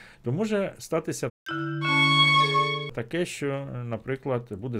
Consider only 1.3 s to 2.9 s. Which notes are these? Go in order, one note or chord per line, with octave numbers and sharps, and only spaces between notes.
D3 E4 G6
D3 C#4 A5 C#6
G#4 A4 D5